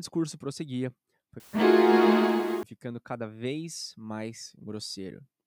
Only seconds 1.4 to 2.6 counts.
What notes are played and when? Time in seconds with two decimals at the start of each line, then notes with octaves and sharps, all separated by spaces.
1.55 A3 A#3 D#4 F4 F#4 G#4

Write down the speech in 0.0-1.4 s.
o discurso prosseguia, foi